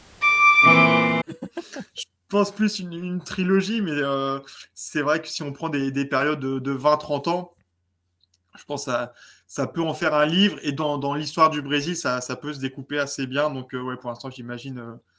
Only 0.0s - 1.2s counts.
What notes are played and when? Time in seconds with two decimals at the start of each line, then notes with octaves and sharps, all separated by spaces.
0.22 D6
0.62 A#2 E3 C4